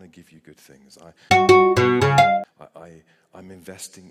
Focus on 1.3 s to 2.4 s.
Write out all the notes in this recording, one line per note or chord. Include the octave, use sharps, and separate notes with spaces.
F#4
F#4
B2
C#3
F5